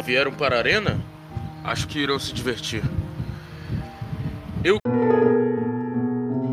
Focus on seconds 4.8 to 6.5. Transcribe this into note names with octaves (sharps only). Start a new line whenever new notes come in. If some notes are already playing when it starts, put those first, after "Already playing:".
B2 B4
A#4
A4
G#4 A#4
B2 G#4 A#4
B2
B2
C3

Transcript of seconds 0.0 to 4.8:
vieram para a arena? Acho que irão se divertir. Eu